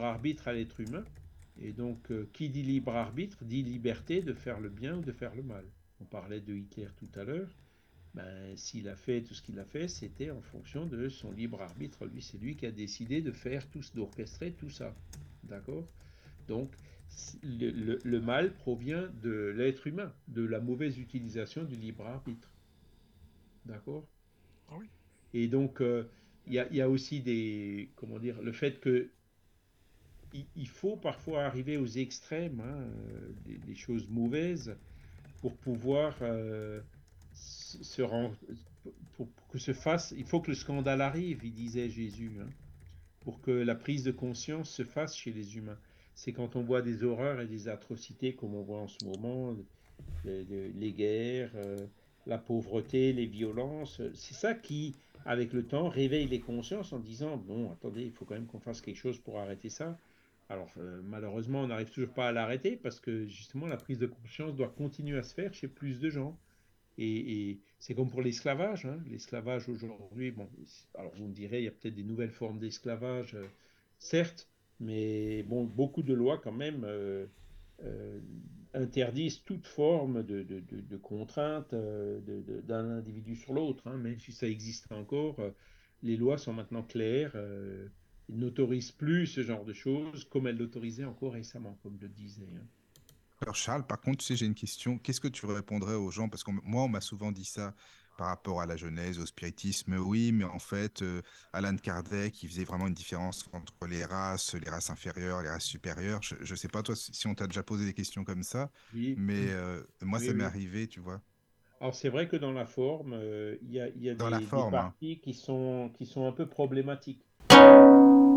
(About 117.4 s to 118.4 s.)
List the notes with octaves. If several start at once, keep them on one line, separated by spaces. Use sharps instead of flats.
B3 C#4 D#4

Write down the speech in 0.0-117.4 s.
arbitre à l'être humain. Et donc, qui dit libre arbitre dit liberté de faire le bien ou de faire le mal. On parlait de Hitler tout à l'heure. Ben, s'il a fait tout ce qu'il a fait, c'était en fonction de son libre arbitre. Lui, c'est lui qui a décidé de faire tout, d'orchestrer tout ça. D'accord? Donc, le, le- le mal provient de l'être humain, de la mauvaise utilisation du libre arbitre. D'accord? Ah oui. Et donc, euh, il y, a, il y a aussi des. Comment dire Le fait que. Il, il faut parfois arriver aux extrêmes, hein, euh, des, des choses mauvaises, pour pouvoir euh, se rendre. Pour, que se fasse. Il faut que le scandale arrive, disait Jésus, hein, pour que la prise de conscience se fasse chez les humains. C'est quand on voit des horreurs et des atrocités comme on voit en ce moment, les guerres, euh, la pauvreté, les violences. C'est ça qui, avec le temps, réveille les consciences en disant bon, attendez, il faut quand même qu'on fasse quelque chose pour arrêter ça. Alors euh, malheureusement, on n'arrive toujours pas à l'arrêter parce que justement la prise de conscience doit continuer à se faire chez plus de gens. Et, c'est comme pour l'esclavage. hein. L'esclavage aujourd'hui, bon, alors vous me direz, il y a peut-être des nouvelles formes d'esclavage, euh, certes, mais bon, beaucoup de lois quand même euh, euh, interdisent toute forme de, de, de, contrainte d'un individu sur l'autre, hein, même si ça existe encore. les lois sont maintenant claires, n'autorisent plus ce genre de choses comme elles l'autorisaient encore récemment, comme le disais. hein. Alors Charles, par contre, tu sais, j'ai une question. Qu'est-ce que tu répondrais aux gens? Parce que moi, on m'a souvent dit ça par rapport à la Genèse, au spiritisme. Oui, mais en fait, euh, Alan Kardec, il faisait vraiment une différence entre les races, les races inférieures, les races supérieures. Je ne sais pas, toi, si on t'a déjà posé des questions comme ça, Oui. mais euh, moi, Oui, ça m'est arrivé, tu vois. Alors c'est vrai que dans la forme, euh, il y a, y des, des hein. parties qui sont, qui sont un peu problématiques.